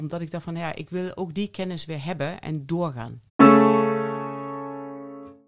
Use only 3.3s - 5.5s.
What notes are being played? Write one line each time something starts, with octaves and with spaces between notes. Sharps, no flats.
C#3 A3 C#4 A4 E6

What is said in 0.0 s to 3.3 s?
Omdat ik dacht van, ja, ik wil ook die kennis weer hebben en doorgaan.